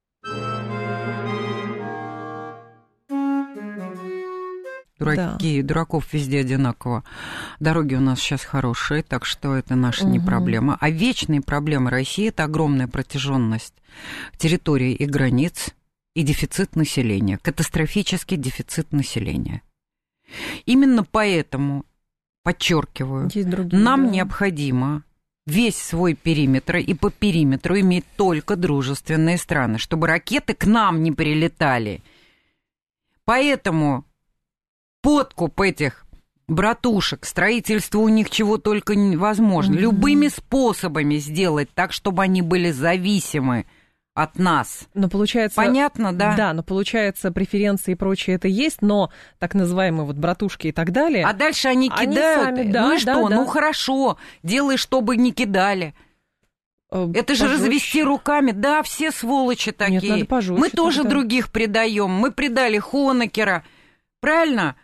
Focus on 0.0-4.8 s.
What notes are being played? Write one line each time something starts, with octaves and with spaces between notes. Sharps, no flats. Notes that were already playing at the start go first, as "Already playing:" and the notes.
D2 A#2 G#3 E6 G6
C5 F5
G4 C6 D#6
D#3 A#3
C#4
G#3
F#3
F#4
C5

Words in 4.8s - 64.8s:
Дураки, да. дураков везде одинаково. Дороги у нас сейчас хорошие, так что это наша угу. не проблема. А вечные проблемы России– это огромная протяженность территории и границ и дефицит населения, катастрофический дефицит населения. Именно поэтому, подчеркиваю, другие, нам да. необходимо весь свой периметр и по периметру иметь только дружественные страны, чтобы ракеты к нам не прилетали. Поэтому подкуп этих братушек, строительство у них чего только невозможно. Mm-hmm. Любыми способами сделать так, чтобы они были зависимы от нас. Но получается... Понятно, да? Да, но получается, преференции и прочее это есть, но так называемые вот братушки и так далее... А дальше они кидают. Они сами, да, ну и да, что? Да. Ну хорошо, делай, чтобы не кидали. Э, это же пожестче. развести руками. Да, все сволочи такие. Нет, надо пожестче, мы тоже тогда. других предаем. Мы предали Хонекера. Правильно?